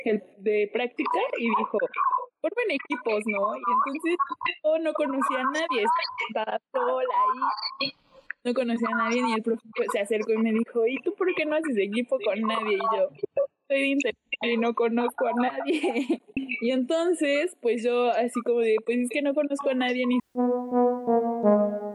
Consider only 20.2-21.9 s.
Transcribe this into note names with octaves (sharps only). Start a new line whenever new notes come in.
B3
B3
A#3
G#3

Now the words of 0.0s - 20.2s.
de práctica y dijo, formen equipos, ¿no? Y entonces yo no conocía a nadie, estaba sola ahí, no conocía a nadie, y el profesor se acercó y me dijo, ¿y tú por qué no haces equipo con nadie? Y yo, soy de intercambio y no conozco a nadie. y entonces, pues yo así como de, pues es que no conozco a nadie ni